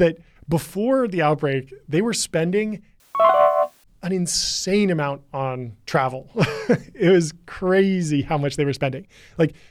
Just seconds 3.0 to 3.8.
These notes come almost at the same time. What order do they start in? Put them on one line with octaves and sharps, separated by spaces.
C#6 E5 C6 F#5 D5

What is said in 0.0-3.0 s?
that before the outbreak, they were spending